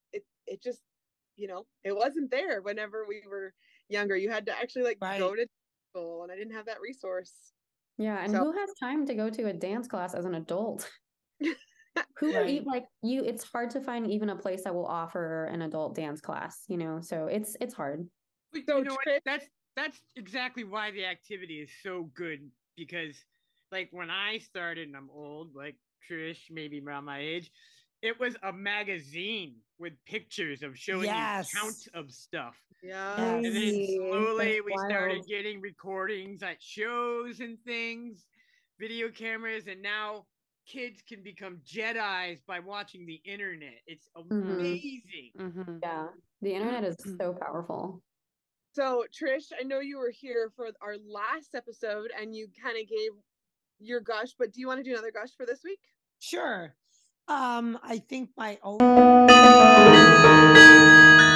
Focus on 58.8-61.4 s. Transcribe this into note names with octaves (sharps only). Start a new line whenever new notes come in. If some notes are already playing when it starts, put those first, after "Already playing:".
Already playing: B3
B3
B3 D#6 A6 D#7 F#7
B3
A3
G#3
D#3
E3 G#6 B6 F#7
D#3
D#3 G#6 B6 F#7
F#6 A6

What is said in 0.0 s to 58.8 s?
it it just you know it wasn't there whenever we were younger. You had to actually like Right. go to school, and I didn't have that resource. yeah and So- who has time to go to a dance class as an adult who Right. like you it's hard to find even a place that will offer an adult dance class you know so it's it's hard But So you know what? That's that's exactly why the activity is so good because, like, when I started, and I'm old, like Trish, maybe around my age, it was a magazine with pictures of showing Yes. you counts of stuff, Yeah. Yes. and then slowly That's we started getting recordings at shows and things, video cameras, and now kids can become Jedi's by watching the internet. It's Mm-hmm. amazing. Mhm. yeah the internet is so powerful So Trish, I know you were here for our last episode, and you kind of gave your gush, but do you want to do another gush for this week? Sure. Um, I think my